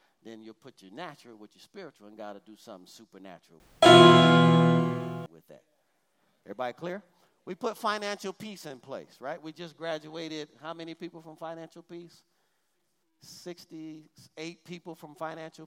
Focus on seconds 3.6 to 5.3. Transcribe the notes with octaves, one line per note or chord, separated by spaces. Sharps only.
B2 E3 F3 E4 F4 G#5